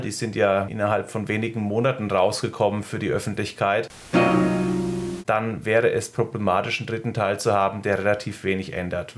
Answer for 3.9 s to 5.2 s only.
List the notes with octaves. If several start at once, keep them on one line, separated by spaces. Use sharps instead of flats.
C2 F#3 D#4 F4 D#5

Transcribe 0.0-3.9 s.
Die sind ja innerhalb von wenigen Monaten rausgekommen für die Öffentlichkeit.